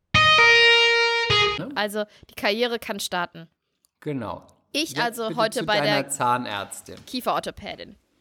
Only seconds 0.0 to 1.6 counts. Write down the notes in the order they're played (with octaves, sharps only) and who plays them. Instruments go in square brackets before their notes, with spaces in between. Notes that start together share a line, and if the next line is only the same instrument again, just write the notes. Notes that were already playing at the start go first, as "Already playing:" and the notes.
[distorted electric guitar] D#5
A#4
G#4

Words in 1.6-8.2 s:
ne? Also die Karriere kann starten. Genau. Ich Jetzt also heute bei der Zahnärztin. Kieferorthopädin.